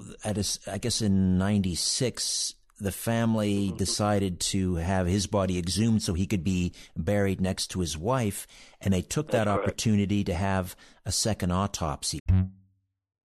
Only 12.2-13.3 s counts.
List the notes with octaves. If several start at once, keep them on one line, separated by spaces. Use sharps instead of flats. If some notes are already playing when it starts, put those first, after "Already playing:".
F#2